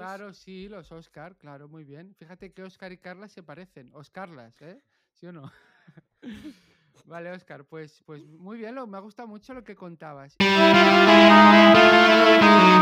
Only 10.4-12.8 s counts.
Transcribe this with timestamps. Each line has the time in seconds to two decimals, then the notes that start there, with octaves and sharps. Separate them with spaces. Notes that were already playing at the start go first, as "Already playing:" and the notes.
10.41 G3
10.57 E4
10.74 G3 F4
10.85 E4
10.91 F4
11.07 G#3 E4
11.30 D#4
11.52 E4
11.75 A3 F4
11.92 F4
12.08 E4
12.25 E4
12.42 G#3 D#4
12.58 F#3